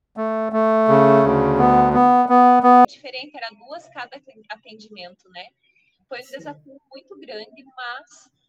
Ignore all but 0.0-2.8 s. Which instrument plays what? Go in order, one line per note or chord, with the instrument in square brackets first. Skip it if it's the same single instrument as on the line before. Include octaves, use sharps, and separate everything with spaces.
[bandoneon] A3
A3
C#3
D2
B3
B3
B3
B3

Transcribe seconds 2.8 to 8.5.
diferente, era duas cada atendimento, né? Foi um Sim. desafio muito grande, mas